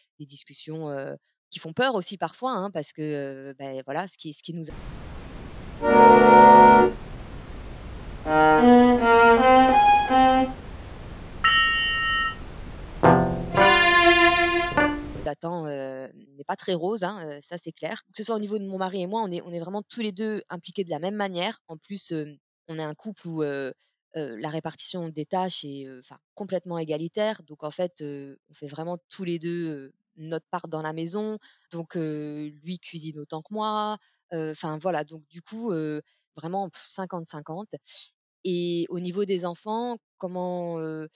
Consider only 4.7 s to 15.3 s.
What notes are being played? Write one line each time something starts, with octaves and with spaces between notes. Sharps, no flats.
D2 B2 D4 A#4
D#3
B3
A#3
C4
G#5
C4
E6 A#6 F7
E2 C3 F3
G3 F4 D5 F#5
D4 D5